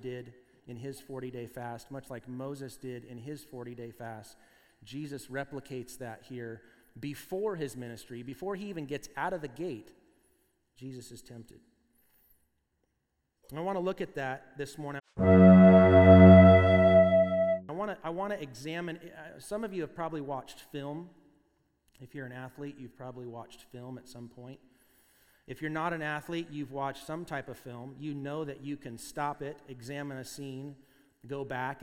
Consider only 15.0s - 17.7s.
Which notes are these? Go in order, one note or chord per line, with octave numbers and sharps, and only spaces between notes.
F#2 E5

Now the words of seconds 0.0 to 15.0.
did in his 40 day fast, much like Moses did in his 40 day fast. Jesus replicates that here before his ministry, before he even gets out of the gate. Jesus is tempted. I want to look at that this morning.